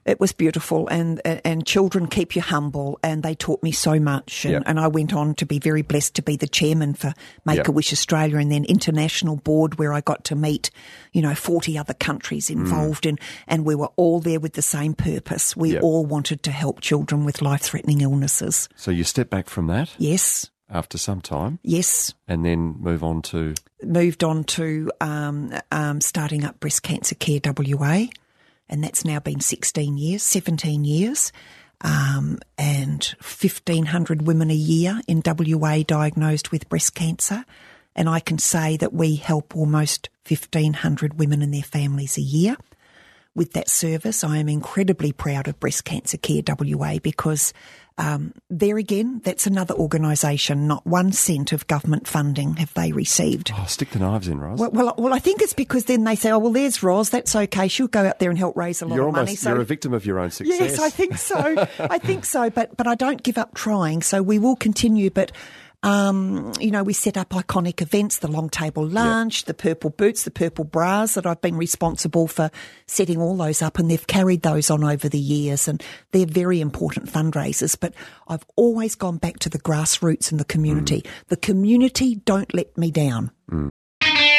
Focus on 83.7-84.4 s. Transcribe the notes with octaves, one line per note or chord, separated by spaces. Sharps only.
D#4
D4